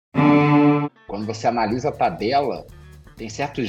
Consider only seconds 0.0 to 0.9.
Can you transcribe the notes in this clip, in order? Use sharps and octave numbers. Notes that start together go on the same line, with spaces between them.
D3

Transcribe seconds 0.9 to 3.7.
quando você analisa a tabela, tem certos